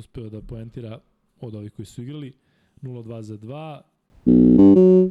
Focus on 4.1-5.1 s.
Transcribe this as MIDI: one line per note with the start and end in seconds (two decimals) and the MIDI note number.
4.27 4.54 35
4.58 4.73 43
4.75 5.03 54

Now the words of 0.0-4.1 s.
uspeo da poentira od ovih koji su igrali. 0-2 za 2,